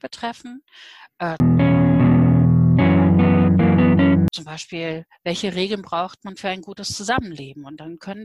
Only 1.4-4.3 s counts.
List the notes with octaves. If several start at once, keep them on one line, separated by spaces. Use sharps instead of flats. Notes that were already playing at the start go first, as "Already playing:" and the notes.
Already playing: E2 B2
C#4
E2 B2
F#2 E3 C#4
B3
F#2 E3 A#3
B3
C#4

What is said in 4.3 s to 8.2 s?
zum Beispiel, welche Regeln braucht man für ein gutes Zusammenleben? Und dann können